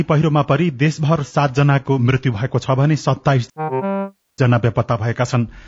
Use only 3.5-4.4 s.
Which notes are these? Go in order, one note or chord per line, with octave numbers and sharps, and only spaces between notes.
D#3
C3
G3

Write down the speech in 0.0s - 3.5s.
पहिरोमा परि देशभर सातजनाको मृत्यु भएको छ भने सत्ताइस